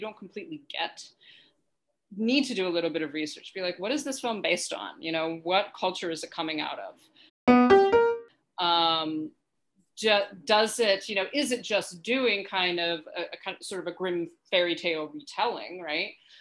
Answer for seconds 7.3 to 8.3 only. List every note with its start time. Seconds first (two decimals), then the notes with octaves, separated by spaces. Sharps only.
7.48 B3
7.70 G4
7.92 A#4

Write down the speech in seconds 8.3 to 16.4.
Um, ju- does it, you know, is it just doing kind of a, a kind of sort of a Grimm fairy tale retelling, right?